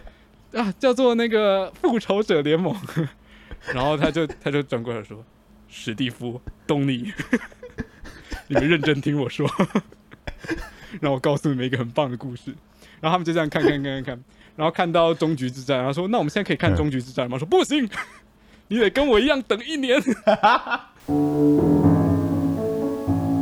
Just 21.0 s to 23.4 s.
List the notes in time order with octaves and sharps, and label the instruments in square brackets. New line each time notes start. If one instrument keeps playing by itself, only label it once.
[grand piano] D2
D3
E1
A1
A1
C#4
A3
C#4
A1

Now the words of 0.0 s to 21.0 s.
啊，叫做那个复仇者联盟。然后他就他就转过来说，史蒂夫，东尼，你们认真听我说，让我告诉你们一个很棒的故事。然后他们就这样看看看看看，然后看到终局之战，然后说：“那我们现在可以看终局之战吗？”说：“不行，你得跟我一样等一年。